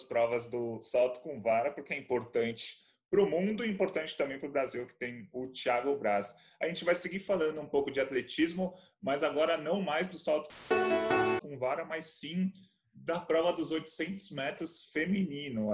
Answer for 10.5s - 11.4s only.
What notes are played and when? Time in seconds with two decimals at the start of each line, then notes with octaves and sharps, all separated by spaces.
10.71 A3 F#4
10.90 E4
11.10 A2 F#4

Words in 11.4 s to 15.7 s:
com vara, mas sim da prova dos 800 metros feminino.